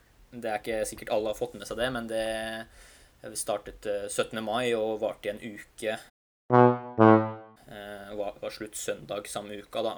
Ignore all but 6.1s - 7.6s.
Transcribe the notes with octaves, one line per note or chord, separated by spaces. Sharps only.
B2
A2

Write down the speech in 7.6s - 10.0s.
Det Var, slutt søndag samme uka, da.